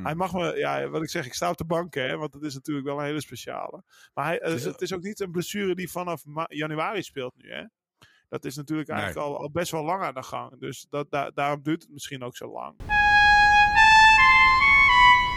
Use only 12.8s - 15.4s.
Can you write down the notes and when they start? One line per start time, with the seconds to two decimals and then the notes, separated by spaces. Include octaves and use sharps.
12.92 G#5
13.77 A5
14.19 C6
14.61 C#6
14.89 B5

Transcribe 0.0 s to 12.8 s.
hij mag me, ja, wat ik zeg, ik sta op de bank, hè, want het is natuurlijk wel een hele speciale. Maar hij, het, is, het is ook niet een blessure die vanaf januari speelt nu, hè. Dat is natuurlijk eigenlijk al, al, best wel lang aan de gang. Dus dat, da daarom duurt het misschien ook zo lang.